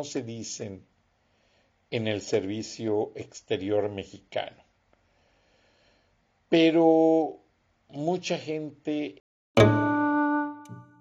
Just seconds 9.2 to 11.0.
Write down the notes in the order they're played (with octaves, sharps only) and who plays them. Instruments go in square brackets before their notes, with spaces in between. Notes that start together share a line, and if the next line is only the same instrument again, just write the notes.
[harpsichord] A2 G#3 [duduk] D4